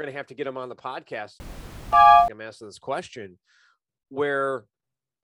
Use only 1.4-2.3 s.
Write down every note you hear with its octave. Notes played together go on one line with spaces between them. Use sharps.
F5 G#5 D6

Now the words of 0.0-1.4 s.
going to have to get him on the podcast.